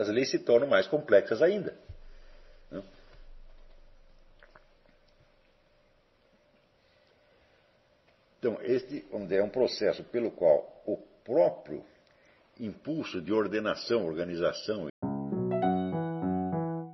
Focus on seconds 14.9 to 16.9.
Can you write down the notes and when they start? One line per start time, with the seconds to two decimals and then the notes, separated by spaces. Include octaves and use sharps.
15.02 C#2
15.32 B2 F#3
15.51 E5
15.62 F#2 F#5
15.92 E3
16.22 F#2
16.52 E3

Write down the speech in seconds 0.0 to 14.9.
as leis se tornam mais complexas ainda. Né? Então, este é um processo pelo qual o próprio impulso de ordenação, organização